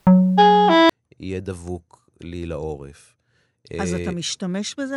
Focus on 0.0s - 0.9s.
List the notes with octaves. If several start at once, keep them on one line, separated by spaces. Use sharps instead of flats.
F#3
G#4
E4